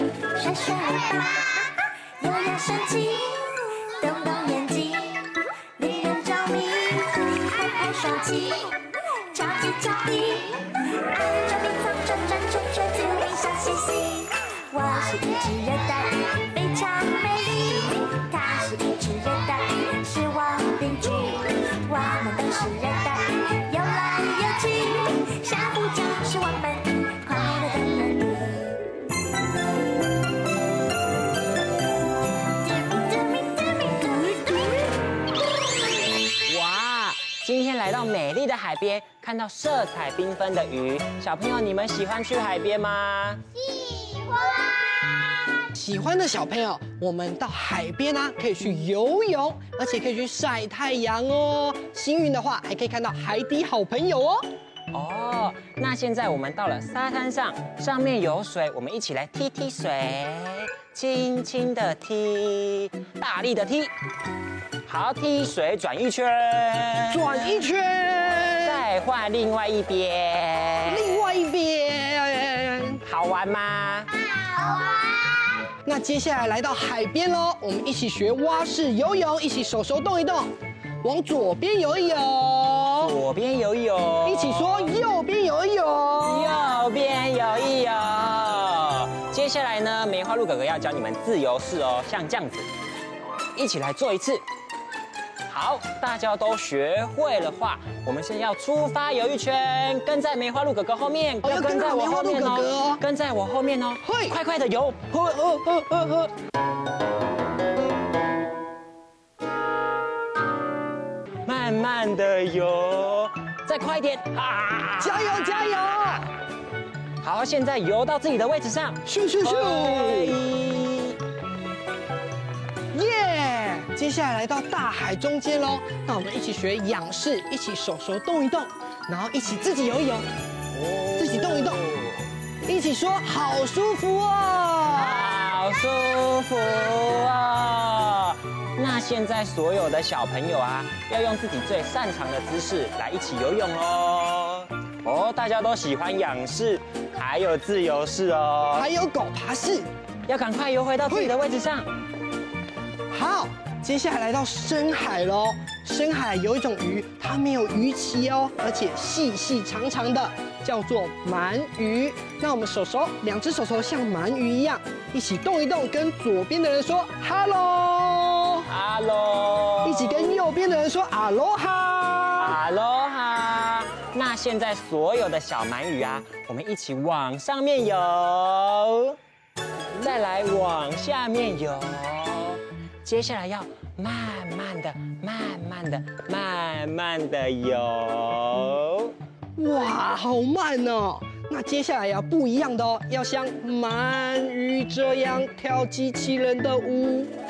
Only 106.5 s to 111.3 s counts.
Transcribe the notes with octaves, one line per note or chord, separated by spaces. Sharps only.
C#3
F#5
G#2
F2
E2
F#3
C4
F2
E3
C3 D#4 G#4 A#4 B4
A2 C3 F#3 D4 D#6 G6